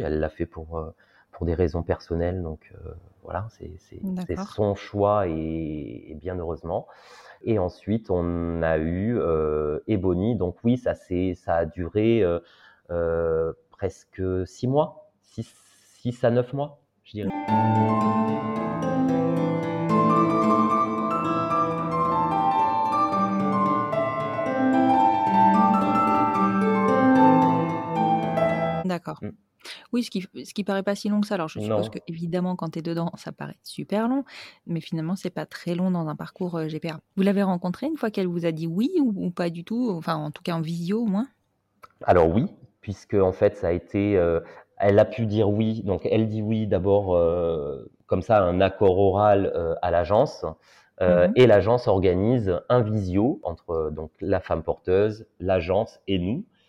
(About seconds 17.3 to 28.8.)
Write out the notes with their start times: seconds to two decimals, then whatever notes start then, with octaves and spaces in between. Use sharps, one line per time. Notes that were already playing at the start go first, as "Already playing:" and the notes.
Already playing: D4 G5
17.48 A2 A5
17.75 A3
17.88 C6
18.01 A3
18.28 D3
18.56 E2
18.82 C4
19.08 E3
19.36 D4
19.63 E3
19.89 A3 C6
20.10 D6
20.16 E4
20.30 D6
20.42 A3 C6
20.50 D6
20.70 E4 D6
20.98 E2
21.11 E6
21.24 E4
21.50 E3 D6
21.71 D6
21.78 E2
21.91 C6
22.05 E2
22.12 A5
22.31 G4 G5
22.51 A5
22.59 D5
22.85 D5
22.92 D6
23.12 G3 D6
23.40 D3
23.52 C6
23.66 D3
23.92 D3 E5
24.20 D3
24.33 E5
24.46 C4
24.73 E4 G5
24.89 G5
24.93 A5
25.00 E4
25.14 A5
25.27 G3
25.34 A5
25.54 A3 D6
25.74 E6
25.81 D4
25.95 E6
26.07 G4
26.15 E6
26.34 G3 D6
26.61 A4
26.75 C6
26.88 C4
27.15 E3 A5
27.42 E3
27.69 E3
27.95 A3 G5
28.23 E2
28.37 E5
28.49 E2